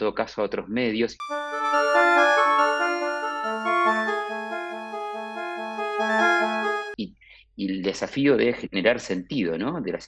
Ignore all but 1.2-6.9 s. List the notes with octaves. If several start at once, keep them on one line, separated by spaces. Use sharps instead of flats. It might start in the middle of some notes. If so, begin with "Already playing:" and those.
Already playing: D6
D4
A4
D6
D4 F6
F4 A5
D4 G#5
A4 C#6
D4 F6
F4
D4
A4
A3 F6
F4 C#6
A3 A5
G#4 G#5
A3
F4
A3
G#4
A3
F4
A3
G#4
A3 G#5
A5
F4 G#5
A3
G#4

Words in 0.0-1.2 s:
todo caso a otros medios